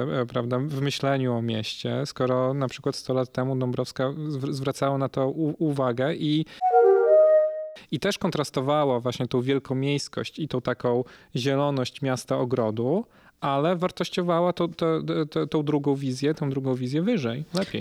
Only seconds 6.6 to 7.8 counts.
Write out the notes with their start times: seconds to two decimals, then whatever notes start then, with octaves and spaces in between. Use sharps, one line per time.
6.61 F#5
6.72 A#4
6.83 G4
6.94 A#4
7.05 D#5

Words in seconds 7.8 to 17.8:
i też kontrastowała właśnie tą wielkomiejskość i tą taką zieloność miasta ogrodu, ale wartościowała to, to, to, tą drugą wizję, tą drugą wizję wyżej, lepiej.